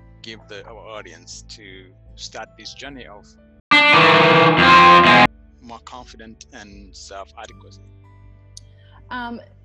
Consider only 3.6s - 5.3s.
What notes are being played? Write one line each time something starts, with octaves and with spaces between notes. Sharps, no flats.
D4
D#3 E3
F2 C4
E2 G#3